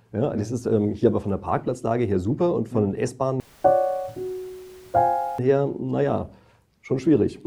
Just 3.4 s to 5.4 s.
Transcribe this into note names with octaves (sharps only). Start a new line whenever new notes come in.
C#5 D5 F#5
F#4
C5 F5 G5 G#5